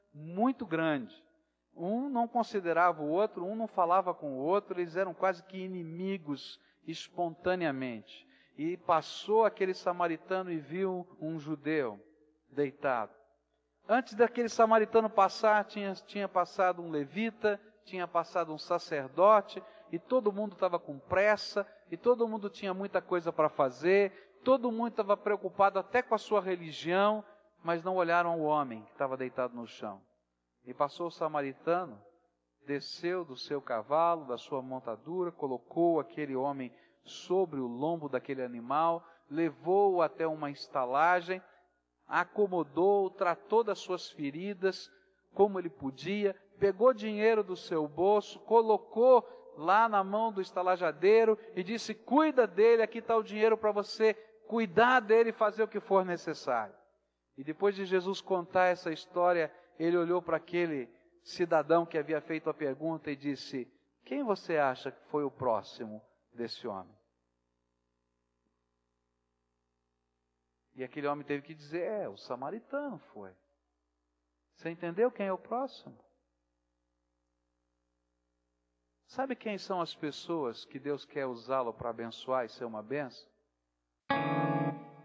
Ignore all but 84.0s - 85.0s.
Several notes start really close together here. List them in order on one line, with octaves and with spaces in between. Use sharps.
C#4 A#3 E3 D3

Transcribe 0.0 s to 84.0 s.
muito grande. Um não considerava o outro, um não falava com o outro, eles eram quase que inimigos espontaneamente. E passou aquele samaritano e viu um judeu deitado. Antes daquele samaritano passar, tinha, tinha passado um levita, tinha passado um sacerdote, e todo mundo estava com pressa, e todo mundo tinha muita coisa para fazer, todo mundo estava preocupado até com a sua religião, mas não olharam o homem que estava deitado no chão. E passou o samaritano, desceu do seu cavalo, da sua montadura, colocou aquele homem sobre o lombo daquele animal, levou-o até uma estalagem, acomodou, tratou das suas feridas como ele podia, pegou dinheiro do seu bolso, colocou lá na mão do estalajadeiro e disse: Cuida dele, aqui está o dinheiro para você cuidar dele e fazer o que for necessário. E depois de Jesus contar essa história, ele olhou para aquele cidadão que havia feito a pergunta e disse: Quem você acha que foi o próximo desse homem? E aquele homem teve que dizer: É, o samaritano foi. Você entendeu quem é o próximo? Sabe quem são as pessoas que Deus quer usá-lo para abençoar e ser uma benção?